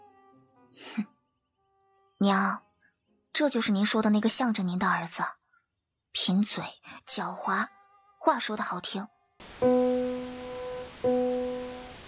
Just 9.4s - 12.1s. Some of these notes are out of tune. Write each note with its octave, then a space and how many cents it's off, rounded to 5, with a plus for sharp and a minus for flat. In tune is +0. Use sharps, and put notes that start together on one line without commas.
B3 +25
B3 +20